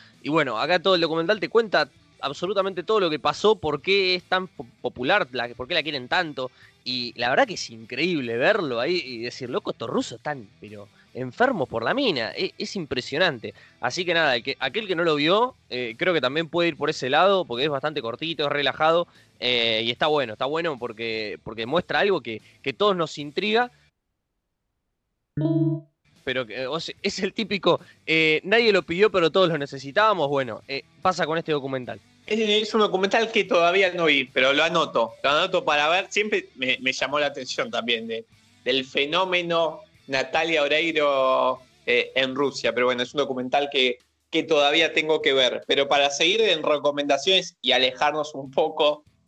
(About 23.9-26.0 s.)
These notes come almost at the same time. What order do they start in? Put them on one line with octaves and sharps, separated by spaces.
D3 D#4 E4